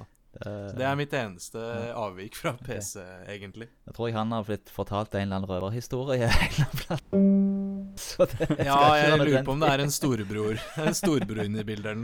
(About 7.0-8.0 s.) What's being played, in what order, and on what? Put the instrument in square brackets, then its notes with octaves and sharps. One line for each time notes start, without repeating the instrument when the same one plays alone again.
[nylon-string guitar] G3